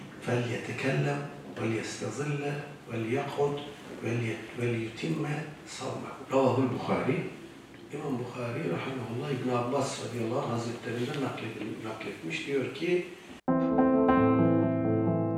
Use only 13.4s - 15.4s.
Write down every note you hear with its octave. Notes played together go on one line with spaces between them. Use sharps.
E3 C4
A3
C4
A3
C4
A2
E3
E3
A2
E3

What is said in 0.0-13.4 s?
فليتكلم وليستظل وليقعد ولي- وليتم صومه. رواه البخاري. İmam Bukhari rahimahullah İbn Abbas radıyallahu anh hazretlerinden nakledil- nakletmiş. Diyor ki